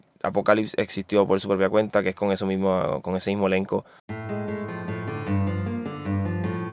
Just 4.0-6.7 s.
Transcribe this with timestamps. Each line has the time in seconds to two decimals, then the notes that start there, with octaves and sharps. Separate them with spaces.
4.09 A2
4.29 G#3
4.48 A2
4.68 F3
4.88 A2
5.07 D3
5.26 G2
5.47 F3
5.66 A#3
5.85 D3
6.05 G2
6.25 F3
6.44 A2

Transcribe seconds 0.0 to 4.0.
Apocalypse existió por su propia cuenta, que es con eso mismo, con ese mismo elenco,